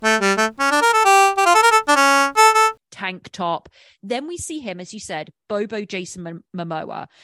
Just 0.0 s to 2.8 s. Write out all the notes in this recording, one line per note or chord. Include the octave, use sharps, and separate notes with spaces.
A3
G3
A3
C#4
D4
A#4
A4
G4
G4
F4
A4
A#4
A4
D4
C#4
A4
A4